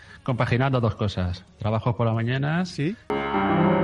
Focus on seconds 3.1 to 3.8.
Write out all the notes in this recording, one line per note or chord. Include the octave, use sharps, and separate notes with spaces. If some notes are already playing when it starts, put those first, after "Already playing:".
Already playing: C#2 C#3
G2 G3
E3
F3
F#3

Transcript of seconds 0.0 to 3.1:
compaginando dos cosas. Trabajo por las mañanas Sí.